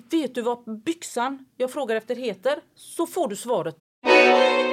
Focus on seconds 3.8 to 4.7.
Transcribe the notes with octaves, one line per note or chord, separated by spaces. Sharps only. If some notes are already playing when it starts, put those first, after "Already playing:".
B3 D#4 F#4 A4 C#5
C5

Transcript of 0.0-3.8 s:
vet du vad byxan jag frågar efter heter så får du svaret